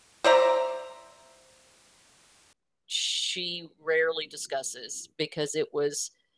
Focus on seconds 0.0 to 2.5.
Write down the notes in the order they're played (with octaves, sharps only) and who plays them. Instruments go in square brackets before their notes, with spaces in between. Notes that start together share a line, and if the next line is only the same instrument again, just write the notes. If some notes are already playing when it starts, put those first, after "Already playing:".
[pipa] C5 D5 E5 A#5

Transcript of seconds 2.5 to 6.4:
she rarely discusses because it was